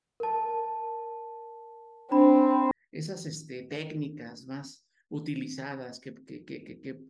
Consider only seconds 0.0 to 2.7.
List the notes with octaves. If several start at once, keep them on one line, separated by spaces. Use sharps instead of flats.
A#4 A5
C4 D4 B5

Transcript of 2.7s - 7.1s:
esas este, técnicas más utilizadas que, que, que, que,